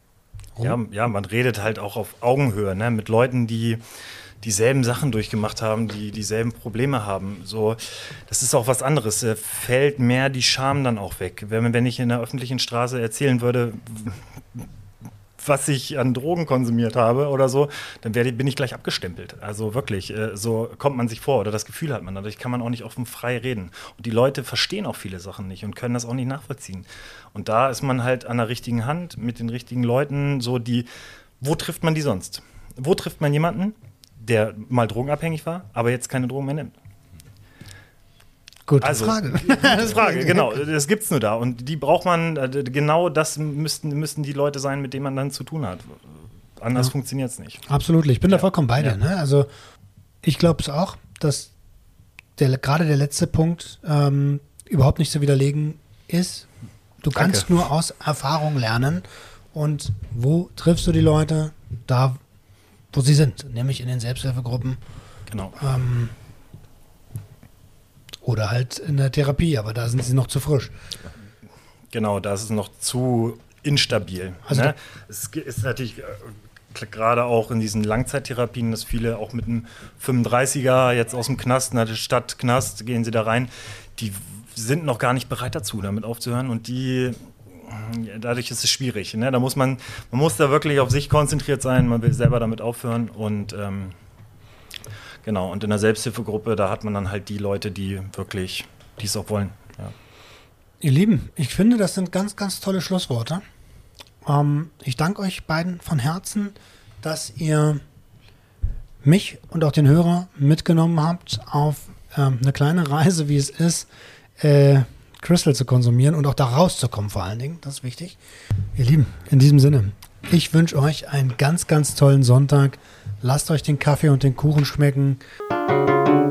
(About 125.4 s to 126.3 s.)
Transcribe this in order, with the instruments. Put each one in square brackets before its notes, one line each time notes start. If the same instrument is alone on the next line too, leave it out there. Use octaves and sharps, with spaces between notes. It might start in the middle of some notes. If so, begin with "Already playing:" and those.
Already playing: [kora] G#4
D4 F4
C#3 F#4
C#3 F4
D3 F#4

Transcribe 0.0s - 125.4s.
ja, ja, man redet halt auch auf Augenhöhe ne? mit Leuten, die dieselben Sachen durchgemacht haben, die dieselben Probleme haben. So, das ist auch was anderes. Da fällt mehr die Scham dann auch weg. Wenn, wenn ich in der öffentlichen Straße erzählen würde, was ich an Drogen konsumiert habe oder so, dann werde, bin ich gleich abgestempelt. Also wirklich, äh, so kommt man sich vor oder das Gefühl hat man. Dadurch kann man auch nicht offen frei reden. Und die Leute verstehen auch viele Sachen nicht und können das auch nicht nachvollziehen. Und da ist man halt an der richtigen Hand mit den richtigen Leuten, so die, wo trifft man die sonst? Wo trifft man jemanden, der mal drogenabhängig war, aber jetzt keine Drogen mehr nimmt? Gute Also, Frage. Gute Frage, genau. Das gibt es nur da. Und die braucht man, äh, genau das müssten, müssten die Leute sein, mit denen man dann zu tun hat. Anders Ja. funktioniert es nicht. Absolut, ich bin da Ja. vollkommen bei dir. Ja. Ne? Also ich glaube es auch, dass der, gerade der letzte Punkt ähm, überhaupt nicht zu widerlegen ist. Du kannst Danke. nur aus Erfahrung lernen. Und wo triffst du die Leute? Da, wo sie sind, nämlich in den Selbsthilfegruppen Genau. ähm, oder halt in der Therapie, aber da sind sie noch zu frisch. Genau, das ist noch zu instabil. Also ne? Es ist natürlich äh, gerade auch in diesen Langzeittherapien, dass viele auch mit einem 35er jetzt aus dem Knast, in der Stadt Knast, gehen sie da rein, die sind noch gar nicht bereit dazu, damit aufzuhören und die dadurch ist es schwierig. Ne? Da muss man, man muss da wirklich auf sich konzentriert sein, man will selber damit aufhören und ähm, genau, und in der Selbsthilfegruppe, da hat man dann halt die Leute, die wirklich dies auch wollen. Ja. Ihr Lieben, ich finde, das sind ganz, ganz tolle Schlussworte. Ähm, ich danke euch beiden von Herzen, dass ihr mich und auch den Hörer mitgenommen habt auf ähm, eine kleine Reise, wie es ist, äh, Crystal zu konsumieren und auch da rauszukommen vor allen Dingen. Das ist wichtig. Ihr Lieben, in diesem Sinne, ich wünsche euch einen ganz, ganz tollen Sonntag. Lasst euch den Kaffee und den Kuchen schmecken